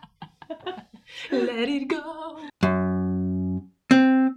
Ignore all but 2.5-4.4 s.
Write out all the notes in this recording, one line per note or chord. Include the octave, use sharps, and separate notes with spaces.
F#2
C4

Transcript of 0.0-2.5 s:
Let it go.